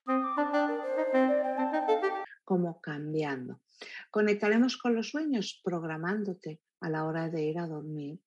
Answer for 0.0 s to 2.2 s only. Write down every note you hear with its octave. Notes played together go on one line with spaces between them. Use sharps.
C4 D#6
D6
D4 A5
D4 G5
A#4
C5
D#4
C4
D5
G5
C4 A5
D#4 G5
A4 F5
G4 G5